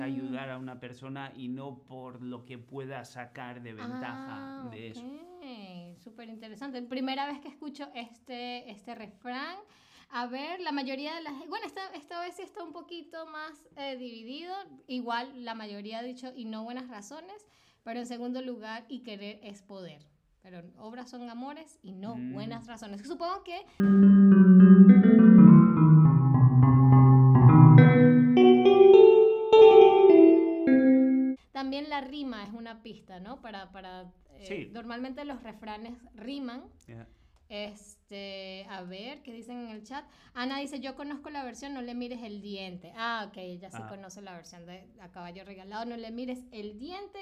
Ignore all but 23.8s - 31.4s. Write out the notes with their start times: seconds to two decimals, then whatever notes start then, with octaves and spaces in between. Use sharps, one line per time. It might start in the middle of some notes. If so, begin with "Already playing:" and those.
Already playing: G3
24.03 G3
24.32 F#3
24.60 G3
24.89 B3
25.03 A3
25.19 F#3
25.38 D#3
25.47 E3
25.77 D#3
26.05 C3
26.34 B2
26.63 C3
26.92 C3
27.35 B2
27.42 C3
27.49 D#3
27.78 B3
28.37 F#4
28.65 G4
28.94 A4
29.53 A4
29.62 G4
29.71 F#4
29.81 G4
30.10 E4
30.67 C4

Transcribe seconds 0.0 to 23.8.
ayudar a una persona y no por lo que puedas sacar de ventaja Ah, de eso. ok, Súper interesante. Primera vez que escucho este, este refrán. A ver, la mayoría de las... Bueno, esta, esta vez sí está un poquito más eh, dividido. Igual la mayoría ha dicho y no buenas razones. Pero en segundo lugar, y querer es poder. Pero obras son amores y no Mm. buenas razones. Supongo que